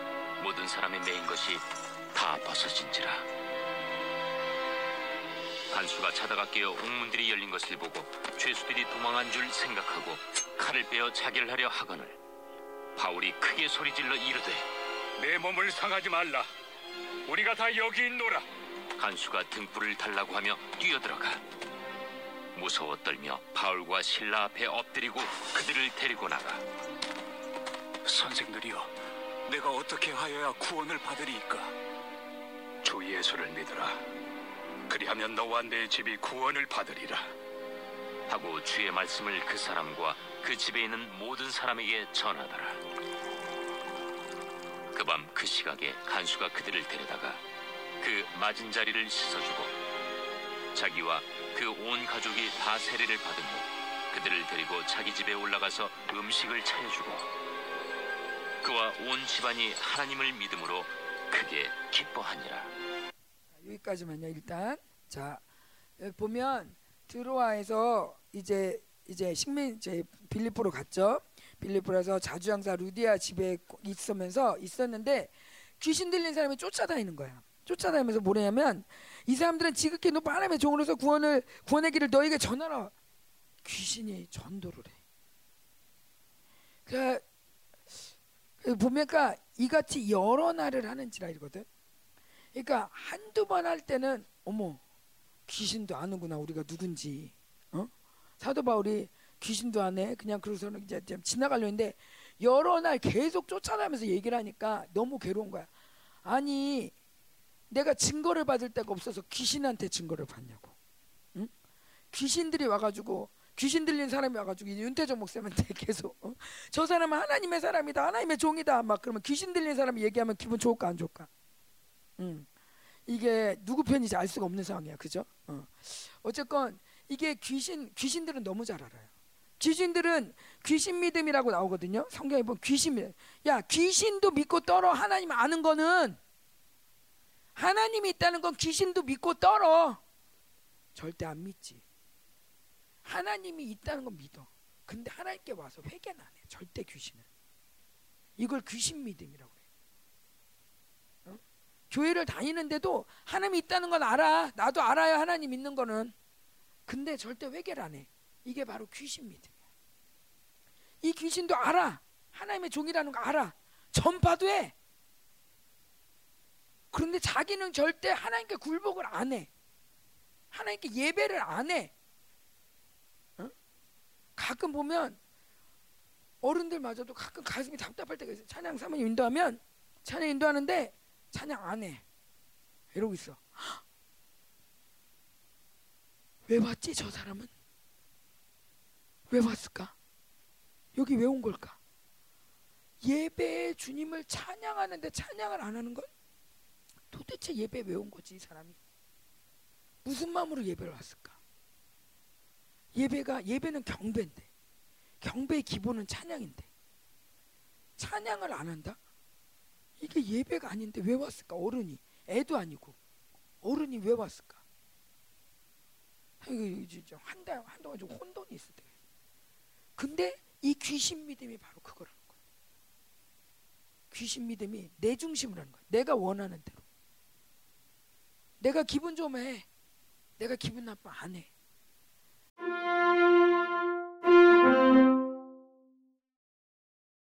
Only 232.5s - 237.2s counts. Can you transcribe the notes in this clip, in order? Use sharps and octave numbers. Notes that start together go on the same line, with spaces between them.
F4
F4
C4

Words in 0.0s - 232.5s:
모든 사람의 메인 것이 다 벗어진지라 간수가 자다가 깨어 옥문들이 열린 것을 보고 죄수들이 도망한 줄 생각하고 칼을 빼어 자결하려 하거늘 바울이 크게 소리질러 이르되 내 몸을 상하지 말라. 우리가 다 여기 있노라. 간수가 등불을 달라고 하며 뛰어들어가 무서워 떨며 바울과 신라 앞에 엎드리고 그들을 데리고 나가 선생들이여, 내가 어떻게 하여야 구원을 받으리이까? 주 예수를 믿으라. 그리하면 너와 내 집이 구원을 받으리라. 하고 주의 말씀을 그 사람과 그 집에 있는 모든 사람에게 전하더라. 그 밤 그 시각에 간수가 그들을 데려다가 그 맞은 자리를 씻어주고 자기와 그 온 가족이 다 세례를 받은 후 그들을 데리고 자기 집에 올라가서 음식을 차려주고 그와 온 집안이 하나님을 믿음으로 크게 기뻐하니라. 여기까지만요 일단. 자 여기 보면 드로아에서 이제 이제 식민 이제 빌리포로 갔죠. 빌리포에서 자주장사 루디아 집에 있으면서 있었는데 귀신 들린 사람이 쫓아다니는 거야 쫓아다니면서 뭐냐면 이 사람들은 지극히 높은 하나님의 종으로서 구원을 구원의 길을 너에게 전하라 귀신이 전도를 해. 그 보니까 이같이 여러 날을 하는지라 이거든. 그러니까 한두 번 할 때는 어머 귀신도 아는구나 우리가 누군지. 어? 사도 바울이 귀신도 안 해? 그냥 그러서는 이제 좀 지나가려 했는데 여러 날 계속 쫓아다니면서 얘기를 하니까 너무 괴로운 거야. 아니 내가 증거를 받을 데가 없어서 귀신한테 증거를 받냐고 응? 귀신들이 와가지고 귀신 들린 사람이 와가지고 이 윤태정 목사한테 계속 어? 저 사람은 하나님의 사람이다 하나님의 종이다 막 그러면 귀신 들린 사람이 얘기하면 기분 좋을까 안 좋을까 음. 이게 누구 편인지 알 수가 없는 상황이야, 그죠? 어. 어쨌건 이게 귀신 귀신들은 너무 잘 알아요. 귀신들은 귀신 믿음이라고 나오거든요. 성경에 보면 귀신 믿음. 야 귀신도 믿고 떨어 하나님 아는 거는 하나님이 있다는 건 귀신도 믿고 떨어. 절대 안 믿지. 하나님이 있다는 건 믿어. 근데 하나님께 와서 회개는 안 해. 절대 귀신은. 이걸 귀신 믿음이라고 해. 교회를 다니는데도 하나님이 있다는 건 알아. 나도 알아요. 하나님 있는 거는. 근데 절대 회개를 안 해. 이게 바로 귀신 믿음이야. 이 귀신도 알아. 하나님의 종이라는 거 알아. 전파도 해. 그런데 자기는 절대 하나님께 굴복을 안 해. 하나님께 예배를 안 해. 어? 가끔 보면 어른들마저도 가끔 가슴이 답답할 때가 있어요. 찬양 사모님 인도하면 찬양 인도하는데 찬양 안 해. 이러고 있어. 왜 왔지 저 사람은? 왜 왔을까? 여기 왜 온 걸까? 예배에 주님을 찬양하는데 찬양을 안 하는 건 도대체 예배 왜 온 거지 이 사람이? 무슨 마음으로 예배를 왔을까? 예배가 예배는 경배인데 경배의 기본은 찬양인데 찬양을 안 한다? 이게 예배가 아닌데 왜 왔을까? 어른이 애도 아니고 어른이 왜 왔을까? 한달 한동안 좀 혼돈이 있을 때. 근데 이 귀신 믿음이 바로 그거라는 거야. 귀신 믿음이 내 중심으로 하는 거야. 내가 원하는 대로. 내가 기분 좋으면 해. 내가 기분 나쁘면 안 해.